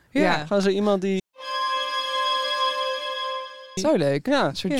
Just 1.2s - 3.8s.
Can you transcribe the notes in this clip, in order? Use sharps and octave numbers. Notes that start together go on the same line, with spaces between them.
C5 D5 C6 G#6